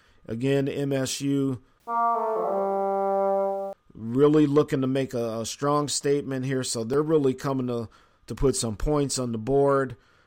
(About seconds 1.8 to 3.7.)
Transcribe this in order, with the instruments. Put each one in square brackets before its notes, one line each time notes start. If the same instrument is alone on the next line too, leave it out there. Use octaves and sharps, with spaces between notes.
[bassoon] A#3
A3
F3
G3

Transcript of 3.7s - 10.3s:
really looking to make a, a strong statement here, so they're really coming to to put some points on the board.